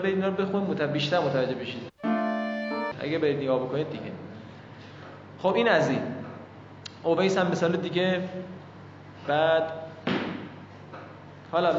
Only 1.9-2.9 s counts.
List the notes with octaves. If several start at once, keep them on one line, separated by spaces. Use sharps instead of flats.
A3 D4 F4 D5
A#3 D4 A4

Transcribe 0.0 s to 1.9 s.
برید اینا رو بخونید بیشتر متوجه بشید.